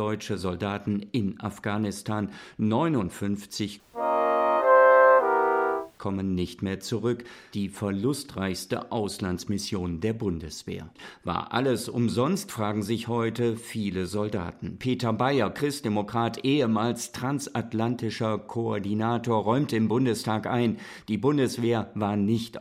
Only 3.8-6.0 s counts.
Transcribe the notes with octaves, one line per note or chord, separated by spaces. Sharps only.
A#3 C#4 F4 A#4 D#5
D4 G4 C5 E5
B3 E4 G4 A#4